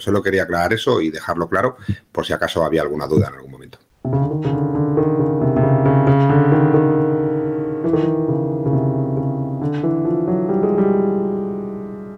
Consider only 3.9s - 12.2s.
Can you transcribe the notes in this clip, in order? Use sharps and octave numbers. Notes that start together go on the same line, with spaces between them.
C3
C#3
D3
D#3
C#3
D3
D3
D#3
C#3
C3
C3
C#3
C#3
C#3
D3
D#3
D#3
E3
D#3
E3
C#3
C#3
C3
C#3
D3
E3
F3
F#3
G3
G#3
G3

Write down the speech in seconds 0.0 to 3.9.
Solo quería aclarar eso y dejarlo claro por si acaso había alguna duda en algún momento.